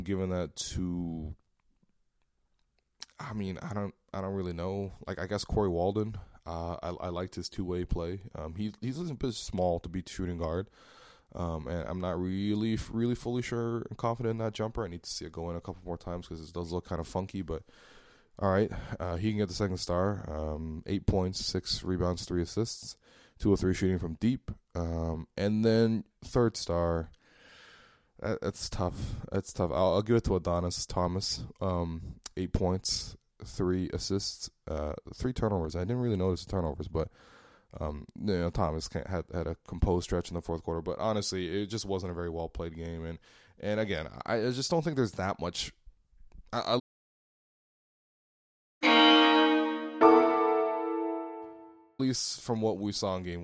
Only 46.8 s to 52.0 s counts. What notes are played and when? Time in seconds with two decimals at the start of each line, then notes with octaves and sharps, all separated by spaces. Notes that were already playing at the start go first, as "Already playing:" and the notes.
48.82 A#3 C#4 D#4
50.01 E4 A4 A#4 F#5 A5 D6